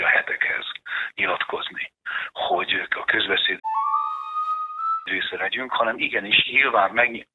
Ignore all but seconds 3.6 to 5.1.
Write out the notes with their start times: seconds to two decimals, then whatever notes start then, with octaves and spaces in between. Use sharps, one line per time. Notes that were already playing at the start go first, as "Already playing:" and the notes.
3.64 A5
3.74 C#6
3.83 D6
3.93 D#6
4.78 E6